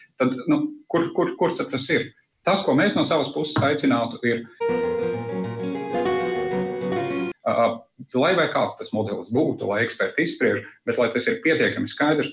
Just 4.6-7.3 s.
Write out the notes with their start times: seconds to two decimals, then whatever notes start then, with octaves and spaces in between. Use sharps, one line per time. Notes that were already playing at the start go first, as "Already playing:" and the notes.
Already playing: A#4
4.68 F3 B3
4.83 F2
4.99 F3 B3
5.13 A#2
5.29 F#3 C#4
5.44 A#2
5.59 F#3 C#4
5.75 C#3 G#4
5.90 F3 B3 F4
6.05 C#3 F#4
6.20 F3 B3
6.35 D#2
6.51 C#3 F#3 B3
6.65 D#2
6.81 C#3 F#3 B3
6.92 F#4
6.96 C#3 F4
7.10 C#4
7.15 F#3